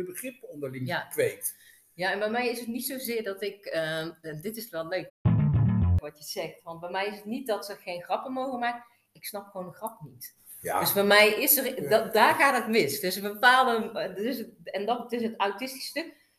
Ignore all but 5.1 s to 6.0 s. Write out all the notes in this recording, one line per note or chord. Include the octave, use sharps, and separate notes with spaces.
A2 E3 G#3 B3
D3 G#3
D2 A2 C#3
A2 F#3
F2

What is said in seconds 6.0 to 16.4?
wat je zegt, want bij mij is het niet dat ze geen grappen mogen maken. Ik snap gewoon de grap niet. Ja, Dus bij mij is er, dat, daar gaat het mis. Dus een bepaalde, dus, en dat is het autistische stuk.